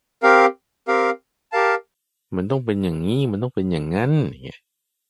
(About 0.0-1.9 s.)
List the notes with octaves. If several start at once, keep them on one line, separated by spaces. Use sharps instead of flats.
C4 G4 A#4 F5
C4 G4 A#4 F5
G4 A#4 F5 A5